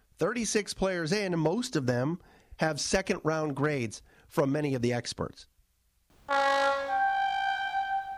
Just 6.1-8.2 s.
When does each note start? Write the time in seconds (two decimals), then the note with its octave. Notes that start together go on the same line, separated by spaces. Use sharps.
6.30 C#4
6.90 G5